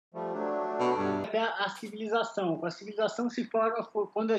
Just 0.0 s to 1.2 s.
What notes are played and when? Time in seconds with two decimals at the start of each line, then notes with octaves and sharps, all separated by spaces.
0.14 F3 G3 A3
0.34 F#3 A3 D4
0.80 B2
0.98 G2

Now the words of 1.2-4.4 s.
até a, a, civilização. A civilização se forma quando a